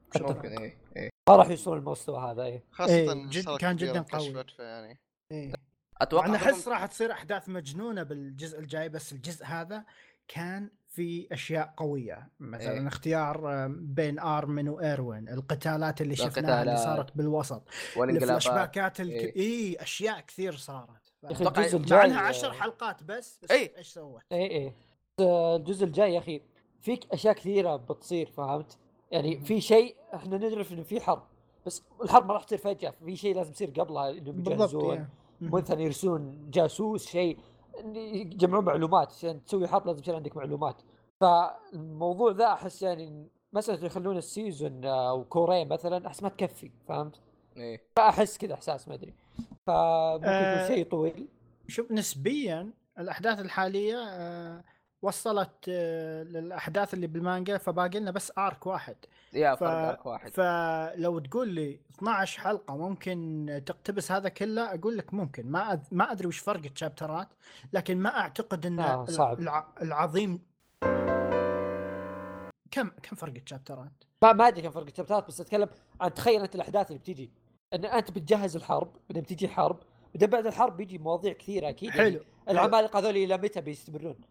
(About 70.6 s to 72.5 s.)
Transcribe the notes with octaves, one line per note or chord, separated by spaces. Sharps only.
F#2 F#3 B3 D4 C5
C5 E5
B4 D5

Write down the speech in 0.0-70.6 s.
ممكن إيه إيه ما راح يوصلون المستوى هذا إيه خاصة إيه، جد- كان جداً قوي. فيعني إيه. أتوقع أنهم- أحس راح تصير أحداث مجنونة بالجزء الجاي بس الجزء هذا كان في أشياء قوية مثلا إيه. اختيار بين أرمن وإيروين القتالات اللي شفناها اللي القتالات. صارت بالوسط والانقلابات الفلاشباكات الك... إيه. اي أشياء كثير صارت الجزء مع الجاي انها عشر حلقات بس, بس إيه. إيش سوت؟ اي اي آه، الجزء الجاي يا أخي فيك أشياء كثيرة بتصير فهمت؟ يعني في شيء إحنا نعرف إنه في حرب بس الحرب ما راح تصير فجأة في شيء لازم يصير قبلها انهم بالضبط يجهزون. مثلا يرسلون جاسوس شيء يجمعون معلومات عشان تسوي حرب لازم يصير عندك معلومات. فالموضوع ذا أحس يعني مسألة يخلون ال season آه، أو كورين مثلا أحس ما تكفي فهمت؟ إيه. فأحس كذا إحساس ما أدري. فممكن آه، يكون شيء طويل. شوف نسبيا الأحداث الحالية آه، وصلت آه، للأحداث اللي بالمانجا فباقي لنا بس ارك واحد يا ف... فرق ارك واحد فلو تقول لي 12 حلقة ممكن تقتبس هذا كله أقول لك ممكن ما أد... ما أدري وش فرق الشابترات لكن ما أعتقد إن آه، صعب. الع... العظيم